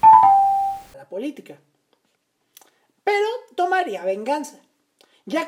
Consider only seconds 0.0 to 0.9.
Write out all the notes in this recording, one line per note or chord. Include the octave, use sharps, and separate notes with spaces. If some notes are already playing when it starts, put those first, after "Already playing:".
A5
B5
G5